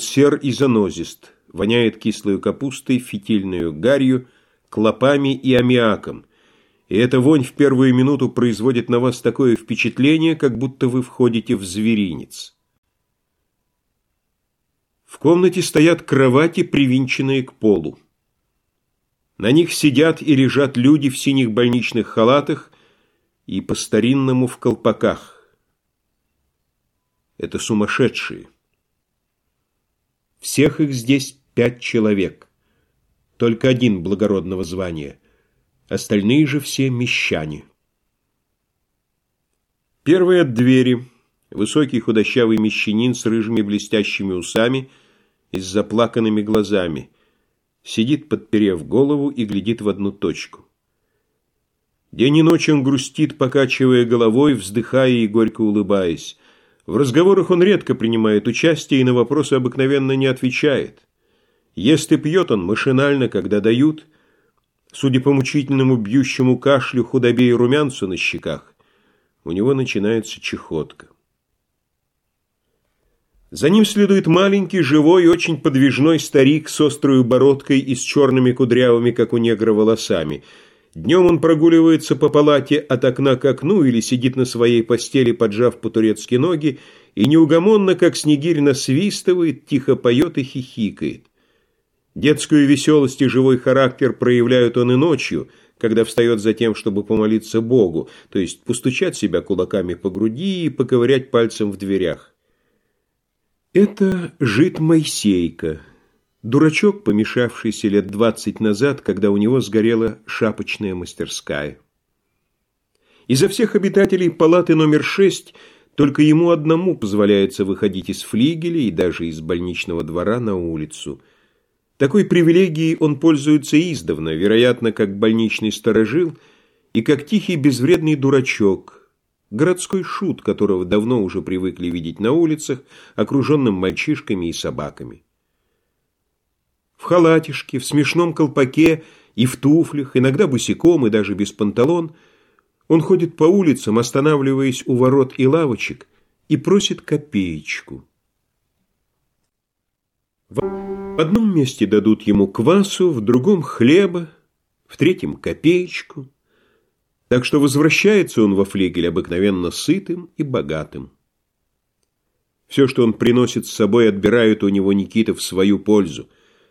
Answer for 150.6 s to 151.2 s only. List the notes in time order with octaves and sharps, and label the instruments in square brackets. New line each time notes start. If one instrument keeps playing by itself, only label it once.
[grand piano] G3